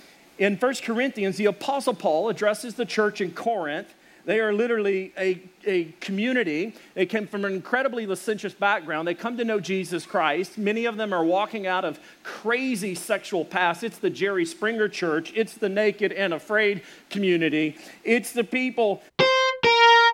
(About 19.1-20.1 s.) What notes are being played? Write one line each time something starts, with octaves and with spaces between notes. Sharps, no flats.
C5
A#4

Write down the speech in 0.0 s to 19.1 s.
In 1 Corinthians, the Apostle Paul addresses the church in Corinth. They are literally a, a community. They came from an incredibly licentious background. They come to know Jesus Christ. Many of them are walking out of crazy sexual past. It's the Jerry Springer church, it's the naked and afraid community. It's the people